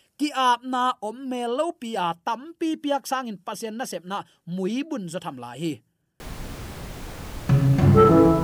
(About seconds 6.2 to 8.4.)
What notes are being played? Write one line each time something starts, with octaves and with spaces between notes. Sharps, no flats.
C#3 C#4
C#2 G2
A4
E3 C#4
D2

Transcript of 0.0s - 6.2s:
Ki ap na om me lo pi a tam pi piak sang in pasien na sep na mui bun zo tham lai hi.